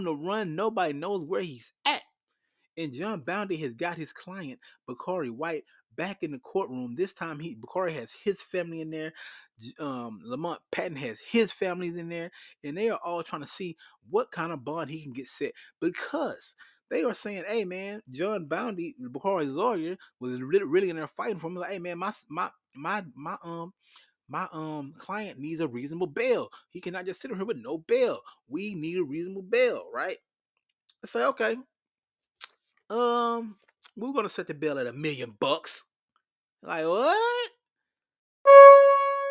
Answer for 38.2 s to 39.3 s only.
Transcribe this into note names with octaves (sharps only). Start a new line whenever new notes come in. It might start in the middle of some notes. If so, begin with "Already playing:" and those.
C#5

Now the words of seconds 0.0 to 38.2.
the run. Nobody knows where he's at. And John Bounty has got his client, Bakari White, back in the courtroom. This time he Bakari has his family in there. Um, Lamont Patton has his families in there, and they are all trying to see what kind of bond he can get set because they are saying, "Hey man, John Bounty, Bakari's lawyer, was really, really in there fighting for me. Like, hey man, my my my my um." My um client needs a reasonable bail. He cannot just sit here with no bail. We need a reasonable bail, right? I say, okay, um, we're gonna set the bill at a million bucks. Like what?